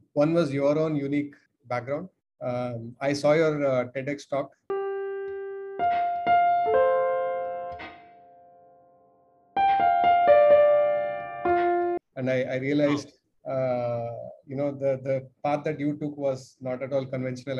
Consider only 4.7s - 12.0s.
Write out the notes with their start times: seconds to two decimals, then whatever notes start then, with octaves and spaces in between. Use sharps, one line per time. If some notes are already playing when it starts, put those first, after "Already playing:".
Already playing: G4
5.79 F5
6.27 F5
6.66 A4
6.74 C5
9.57 G5
9.80 F5
10.04 F5
10.27 D5
10.50 D5
11.45 F4